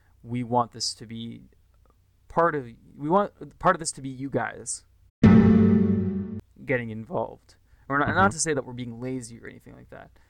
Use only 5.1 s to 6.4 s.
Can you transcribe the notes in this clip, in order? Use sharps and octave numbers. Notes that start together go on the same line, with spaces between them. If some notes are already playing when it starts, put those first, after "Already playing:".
G2 F#3 G3 A3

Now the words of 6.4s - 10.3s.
getting involved. Or not, not to say that we're being lazy or anything like that.